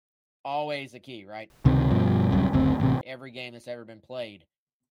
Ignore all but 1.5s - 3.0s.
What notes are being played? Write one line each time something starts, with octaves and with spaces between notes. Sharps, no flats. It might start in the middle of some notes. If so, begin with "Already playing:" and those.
C#2 C3 D#3
G2 B2 F3
D1 C2 F#2
F#1 D2 C4
A1 C3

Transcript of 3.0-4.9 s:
Every game that's ever been played.